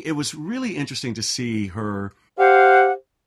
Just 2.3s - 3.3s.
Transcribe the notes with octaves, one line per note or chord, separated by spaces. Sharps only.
G4 C5 F5 F#5